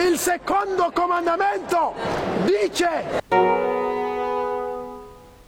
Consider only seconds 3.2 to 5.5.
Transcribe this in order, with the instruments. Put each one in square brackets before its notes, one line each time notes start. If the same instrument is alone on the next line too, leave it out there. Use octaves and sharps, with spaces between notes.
[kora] F#3 A#4 [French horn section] B3 G#4